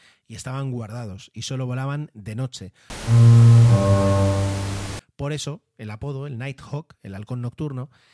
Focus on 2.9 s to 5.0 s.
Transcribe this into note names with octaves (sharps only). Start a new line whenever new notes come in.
A#2
G2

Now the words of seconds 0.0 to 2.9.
y estaban guardados y solo volaban de noche.